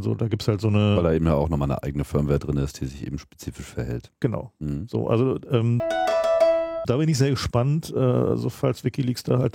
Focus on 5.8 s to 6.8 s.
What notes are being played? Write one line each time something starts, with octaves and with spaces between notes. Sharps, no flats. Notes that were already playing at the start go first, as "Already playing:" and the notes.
Already playing: E4
F#5
B4 D5 E5
E5
E4 E5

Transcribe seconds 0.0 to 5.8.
so, da gibt es halt so eine. Weil da eben ja auch nochmal eine eigene Firmware drin ist, die sich eben spezifisch verhält. Genau. Mhm. So, also ähm,